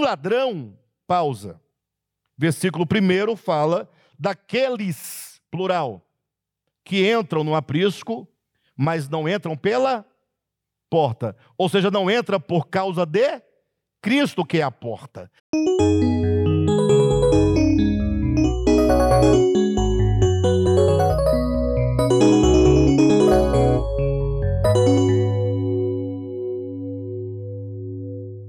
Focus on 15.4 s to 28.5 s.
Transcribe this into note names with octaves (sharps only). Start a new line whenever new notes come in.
D#4
F#4
F#2 D#4 G#4
B3
F#2
D#3
G#3 G#4
B4
C#3 G#4
B4
G#1 G#4
B4
F#2 D#4 G#4
C#4 D#4
G#3
C#2
B2
D#4
B1 F#4
B3 D#4 G#4
D#5
B1 C#5 F#5
C#5 F#5
B2 C#5 F#5
D#4 G#4
C#4 F#4
G#3 F#4
G#1 F#4
G#2
F#2 F#4
F#3 F#4 B4
F#2 F#4 B4
G#4 C#5
D#3 G#4 C#5
C#5 F#5
B1 D#5
C#5
B4 D#5
B3
B1
B2
C#4 B4 D#5
F#4 B4
G#3 D#4 G#4
F#4
C#2 F#4
D#4
C#3 F#4
D#4
C#4 F#4
D#4 G#4
G#3 D#4 G#4
F#4 B4
D#5
B1 C#5 F#5
B2 G#4 C#5
G#1
C#3
G#1
F#2
G#2 B4 D#5
F#4 B4
C#4 F#4
F#4
G#2